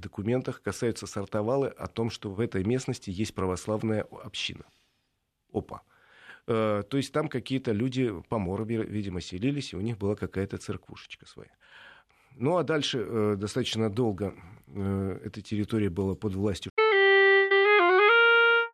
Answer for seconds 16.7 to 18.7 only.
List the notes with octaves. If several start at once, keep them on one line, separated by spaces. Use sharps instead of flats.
A4
G4
G4
G#4
F4
F#4
G#4
A#4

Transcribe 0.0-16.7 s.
документах касается Сартовалы о том, что в этой местности есть православная община. Опа. Э, то есть там какие-то люди, поморы, видимо, селились, и у них была какая-то церквушечка своя. Ну а дальше э, достаточно долго эта территория была под властью